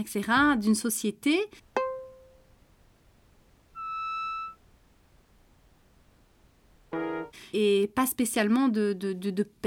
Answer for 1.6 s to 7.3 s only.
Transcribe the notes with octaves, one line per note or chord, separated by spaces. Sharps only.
C5
E6
D3 E3 G#4 A#4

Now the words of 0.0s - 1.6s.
etc., d'une société,